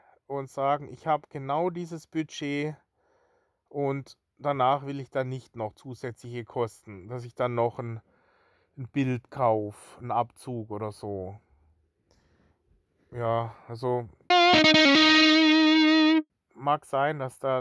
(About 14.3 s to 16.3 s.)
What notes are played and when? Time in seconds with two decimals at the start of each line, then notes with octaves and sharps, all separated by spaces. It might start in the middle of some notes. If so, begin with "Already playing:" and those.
Already playing: F4
14.54 D#4
14.64 D#4
14.74 D#4
14.85 C#4
14.95 D#4